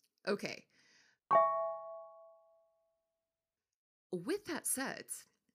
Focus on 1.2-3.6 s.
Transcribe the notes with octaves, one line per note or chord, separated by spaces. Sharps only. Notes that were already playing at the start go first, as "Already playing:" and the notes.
E5 G#5 C#6